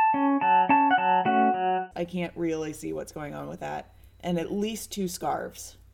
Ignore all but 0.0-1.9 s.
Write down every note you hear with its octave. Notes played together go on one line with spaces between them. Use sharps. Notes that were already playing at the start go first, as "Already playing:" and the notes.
Already playing: A5
C#4
F#3 A5
C#4 A5
F#5
F#3 A5
A3 C#4 F#4
F#3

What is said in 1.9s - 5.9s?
I can't really see what's going on with that, and at least two scarves,